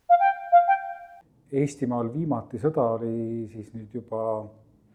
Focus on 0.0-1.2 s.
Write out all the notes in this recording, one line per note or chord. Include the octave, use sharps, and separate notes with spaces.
F5
G5
F5
G5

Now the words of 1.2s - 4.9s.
Eestimaal viimati sõda oli siis nüüd juba,